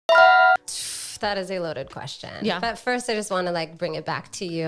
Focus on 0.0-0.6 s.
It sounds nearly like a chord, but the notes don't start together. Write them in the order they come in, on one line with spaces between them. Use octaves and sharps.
E5 B5 F6 F#5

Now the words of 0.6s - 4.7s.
That is a loaded question. Yeah. But first, I just want to like bring it back to you.